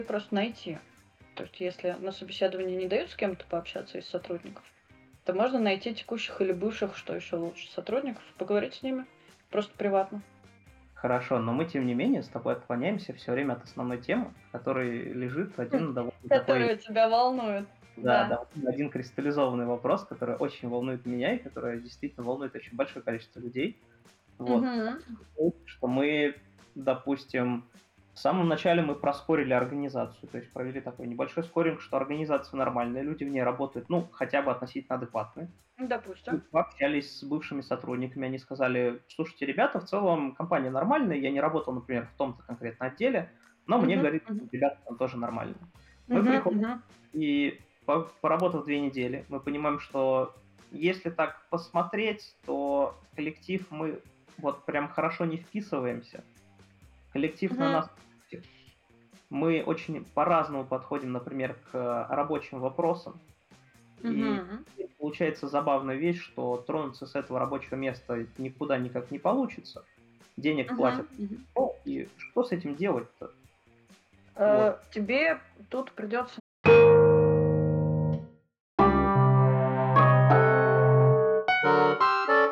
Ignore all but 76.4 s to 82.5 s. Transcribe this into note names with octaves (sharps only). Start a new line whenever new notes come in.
D#2 G#2 A#4 D#7
C#2 G3 B5 D6
C3
C#5 D#5
A4 F#5
F#5
D3 F#3 A#4
G4 C6 E6 F6
C#4 A4 D5